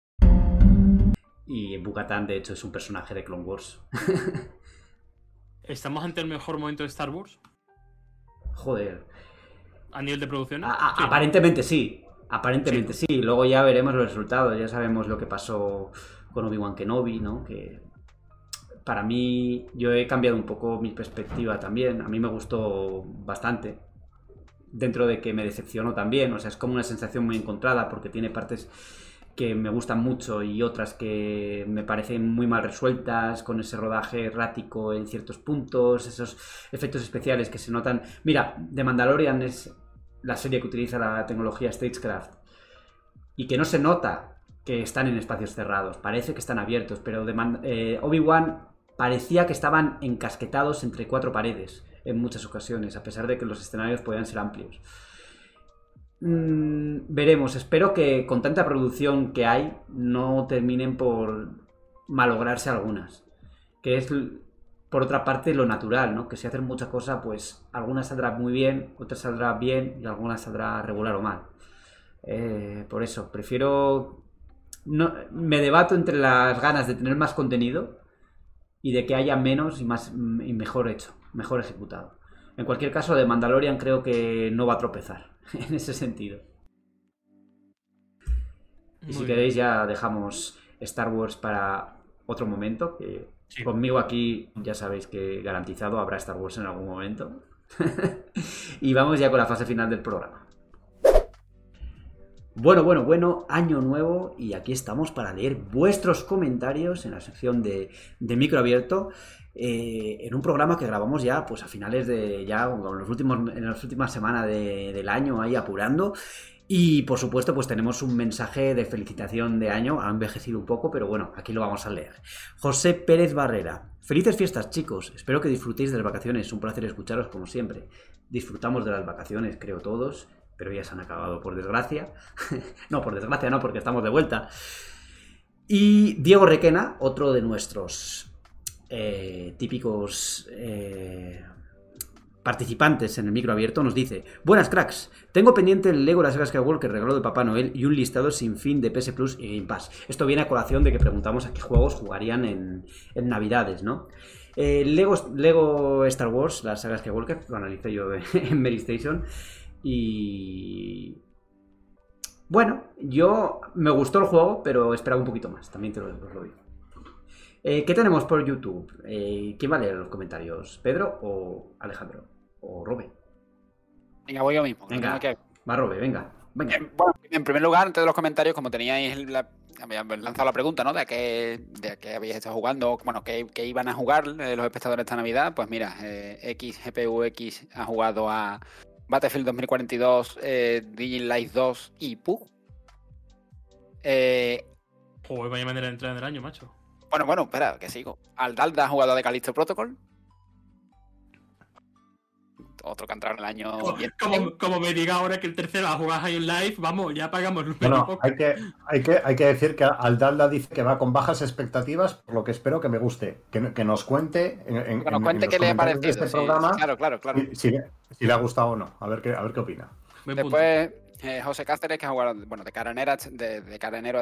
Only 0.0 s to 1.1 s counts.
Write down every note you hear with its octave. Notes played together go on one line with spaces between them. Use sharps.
F3
G3
G#3